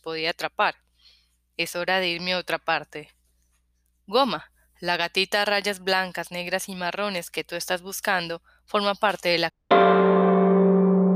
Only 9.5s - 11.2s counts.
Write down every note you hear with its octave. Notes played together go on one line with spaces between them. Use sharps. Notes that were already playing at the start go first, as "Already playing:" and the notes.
F#3 G4 A4 C5 D5 F5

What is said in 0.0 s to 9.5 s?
podía atrapar. Es hora de irme a otra parte. Goma, la gatita a rayas blancas, negras y marrones que tú estás buscando, forma parte de la